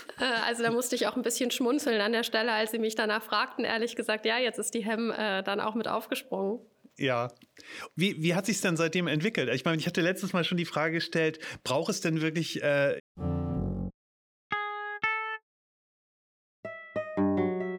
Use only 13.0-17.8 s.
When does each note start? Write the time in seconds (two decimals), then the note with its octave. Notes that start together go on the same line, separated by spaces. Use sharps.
13.18 F2 D3
13.56 F#1
14.52 G#4
15.04 A4
16.65 E5
16.96 D#5
17.17 G2
17.37 F#3
17.60 E5